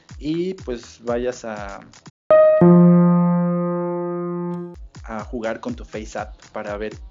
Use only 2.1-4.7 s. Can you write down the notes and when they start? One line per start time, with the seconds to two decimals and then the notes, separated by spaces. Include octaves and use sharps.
2.30 D#5
2.61 F3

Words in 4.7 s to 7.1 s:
a jugar con tu Face App para ver